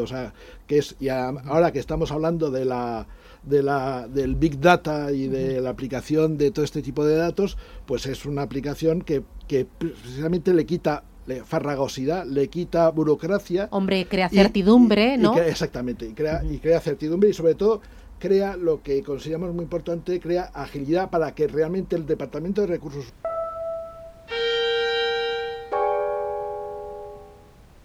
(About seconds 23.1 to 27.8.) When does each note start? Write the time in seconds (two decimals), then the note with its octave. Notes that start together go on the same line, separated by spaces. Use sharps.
23.25 E5
24.29 A#4 G5
25.72 G#4 B4 D5 G5 G#5 C#6